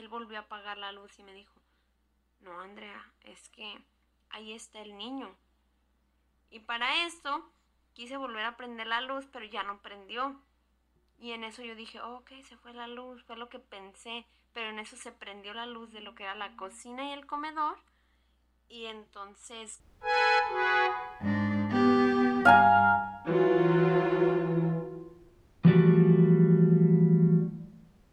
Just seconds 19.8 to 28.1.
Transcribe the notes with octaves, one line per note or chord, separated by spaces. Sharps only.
A4 B4 G#5
F#4 G#4 B4
G#2 D4
B3 G4
G2 F5 G#5 A#5
E3 F#3 F4
E3 F3 G3 A3 F#4 D5